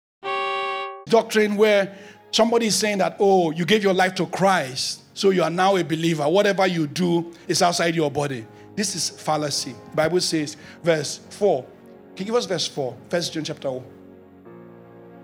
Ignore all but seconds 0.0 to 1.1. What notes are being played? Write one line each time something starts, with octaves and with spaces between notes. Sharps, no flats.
G4 C#5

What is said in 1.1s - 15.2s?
doctrine where somebody is saying that, oh, you gave your life to Christ, so you are now a believer. Whatever you do is outside your body. This is fallacy. Bible says, verse 4. Can you give us verse 4? First John chapter 1.